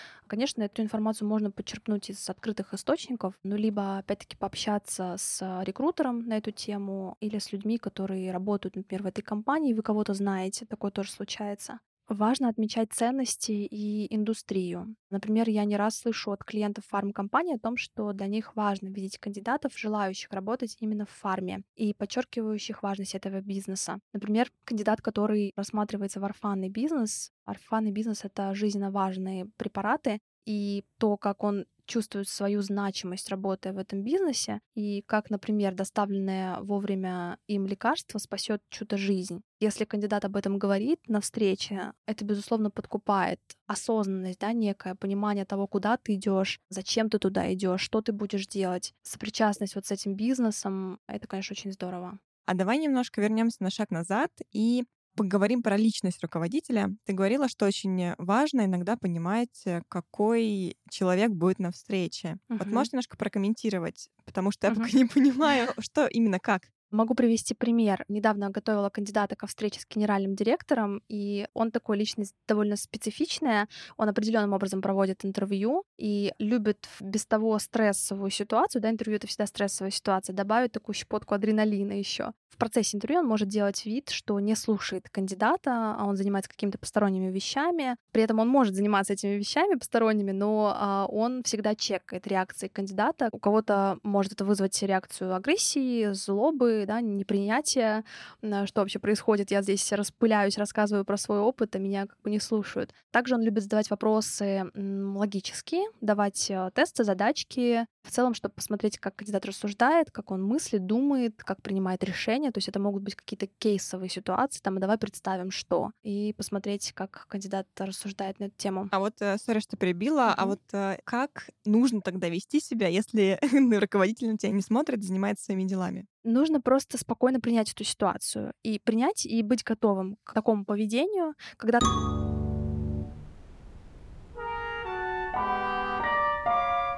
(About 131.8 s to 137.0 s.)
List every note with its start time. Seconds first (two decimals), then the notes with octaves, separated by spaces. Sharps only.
131.81 D2 G2 D3 C#6 D#6
134.35 G#4 A#4
134.82 F#4 F#5 A5
135.34 G#3 B3 G4 F#5 B5
136.00 D5 A#5 A#6
136.46 C#5 F5 B5 D6